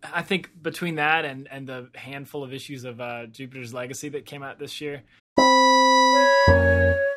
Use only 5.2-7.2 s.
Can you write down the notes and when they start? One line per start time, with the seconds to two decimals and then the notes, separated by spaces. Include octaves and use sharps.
5.38 C4 B5
6.13 C#5
6.47 F2 A#3 C#4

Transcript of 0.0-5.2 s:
I think between that and and the handful of issues of uh, Jupiter's Legacy that came out this year,